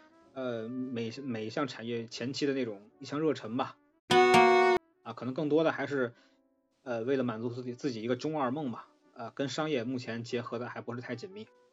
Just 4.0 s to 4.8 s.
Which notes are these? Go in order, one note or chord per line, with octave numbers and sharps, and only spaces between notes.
B3 F#4
A#3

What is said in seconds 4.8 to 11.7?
啊，可能更多的还是呃为了满足自己自己一个中二梦吧，呃，跟商业目前结合的还不是太紧密。